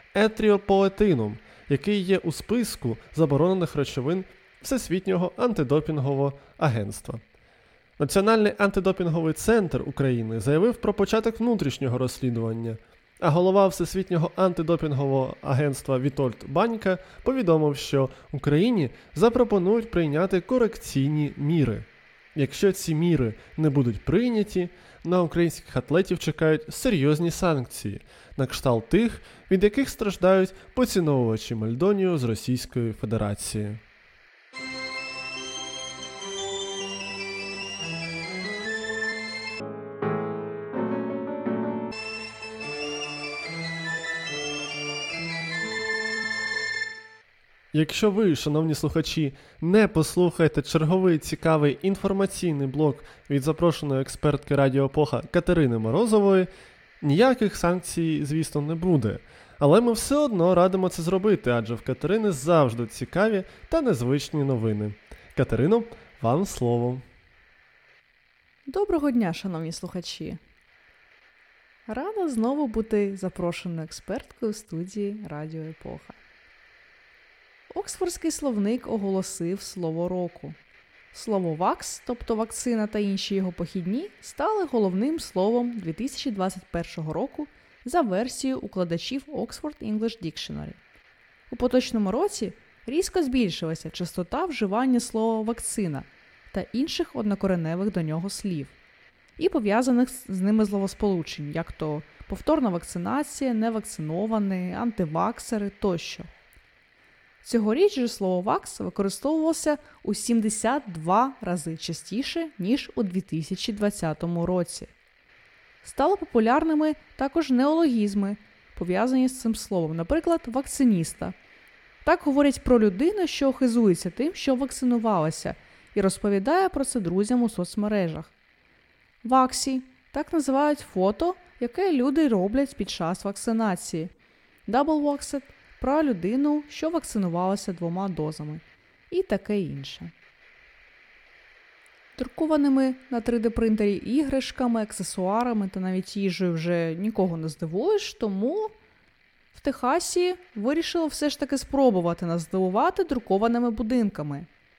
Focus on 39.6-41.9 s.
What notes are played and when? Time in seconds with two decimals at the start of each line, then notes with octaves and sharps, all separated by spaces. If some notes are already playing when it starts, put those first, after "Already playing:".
Already playing: A2 E3 G#3 C#4
40.02 A2 E3 G#3
40.73 A#2 F#3 A3 C4
40.91 C#4
41.10 C#4
41.27 D4
41.46 A#2 F#3 A3 C#4
41.63 D4